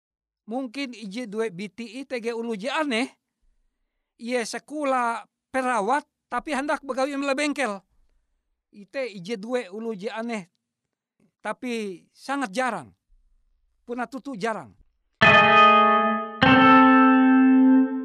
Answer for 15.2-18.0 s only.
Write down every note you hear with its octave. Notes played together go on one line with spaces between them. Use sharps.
A3 G#4 D#5
C4 A4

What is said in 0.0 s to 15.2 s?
mungkin ije dua BTI tege ulu je aneh ia sekolah perawat tapi hendak begawi mele bengkel ite ije dua ulu je aneh tapi sangat jarang. Puna tutu jarang.